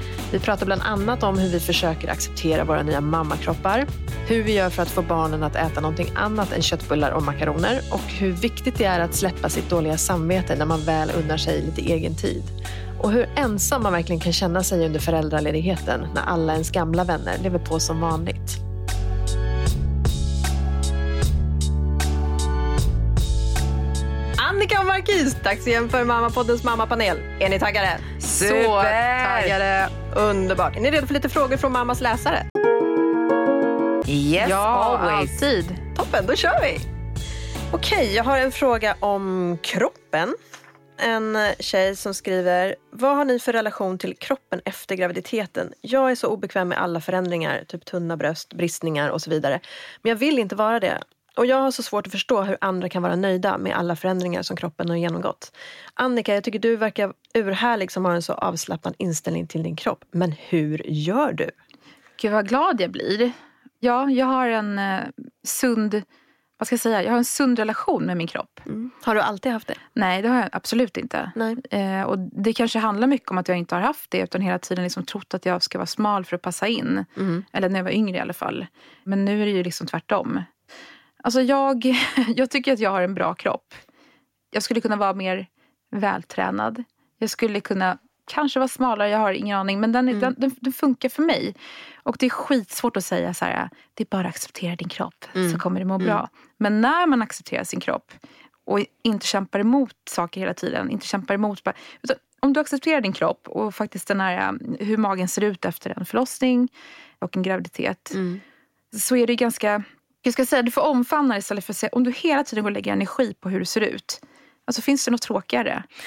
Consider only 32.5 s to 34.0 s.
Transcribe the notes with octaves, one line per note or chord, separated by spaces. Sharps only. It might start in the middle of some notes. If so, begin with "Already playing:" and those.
G#4
A#3 A#4
E4
E4
A#3
A#3 C#5
C#4
A#3 D#5
E4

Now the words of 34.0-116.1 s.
Yes, ja, always. alltid. Toppen, då kör vi. Okej, jag har en fråga om kroppen. En tjej som skriver, vad har ni för relation till kroppen efter graviditeten? Jag är så obekväm med alla förändringar, typ tunna bröst, bristningar och så vidare. Men jag vill inte vara det. Och jag har så svårt att förstå hur andra kan vara nöjda med alla förändringar som kroppen har genomgått. Annika, jag tycker du verkar urhärlig som har en så avslappnad inställning till din kropp. Men hur gör du? Gud vad glad jag blir. Ja, jag har en eh, sund, vad ska jag säga, jag har en sund relation med min kropp. Mm. Har du alltid haft det? Nej, det har jag absolut inte. Nej. Eh, och det kanske handlar mycket om att jag inte har haft det utan hela tiden liksom trott att jag ska vara smal för att passa in. Mm. Eller när jag var yngre i alla fall. Men nu är det ju liksom tvärtom. Alltså jag, jag tycker att jag har en bra kropp. Jag skulle kunna vara mer vältränad. Jag skulle kunna kanske vara smalare, jag har ingen aning. Men den, Mm. den, den, den funkar för mig. Och det är skitsvårt att säga så här, det är bara att acceptera din kropp Mm. så kommer det må bra. Men när man accepterar sin kropp och inte kämpar emot saker hela tiden, inte kämpar emot. Om du accepterar din kropp och faktiskt den här, hur magen ser ut efter en förlossning och en graviditet. Mm. Så är det ganska, jag ska säga, du får omfamna det istället för att säga, om du hela tiden går och lägger energi på hur du ser ut. Alltså finns det något tråkigare?